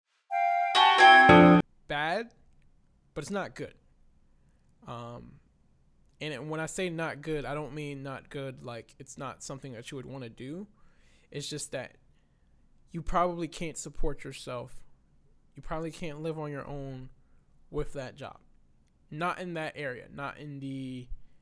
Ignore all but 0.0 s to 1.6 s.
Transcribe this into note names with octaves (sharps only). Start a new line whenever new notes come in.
F5 G5
F#4 G4 G#5 A5
C4 E4 F#4 G5 G#6
F3 D4 A4 D#6